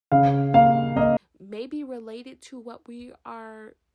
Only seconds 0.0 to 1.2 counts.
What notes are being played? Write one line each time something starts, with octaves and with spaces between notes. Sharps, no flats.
C#3 F5
A#3 F5
A#3 D#5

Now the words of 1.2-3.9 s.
maybe related to what we are